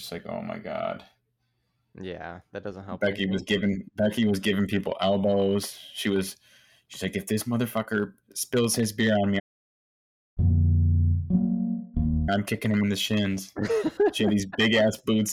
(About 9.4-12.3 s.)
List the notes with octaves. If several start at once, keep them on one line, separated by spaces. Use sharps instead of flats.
F2 B2 D3 A#3
F#3 G3 A#3
E1 D#2 A#3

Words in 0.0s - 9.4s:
just like, oh my god. Yeah, that doesn't help. Becky was giving Becky was giving people elbows. She was she's like, if this motherfucker spills his beer on me,